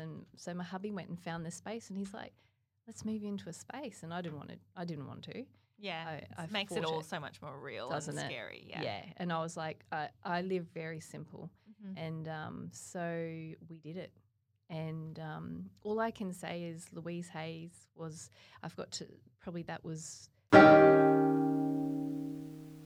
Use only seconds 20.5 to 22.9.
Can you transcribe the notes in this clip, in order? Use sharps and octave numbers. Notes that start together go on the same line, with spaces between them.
D#3 C#4 G4 A4 D#5 G5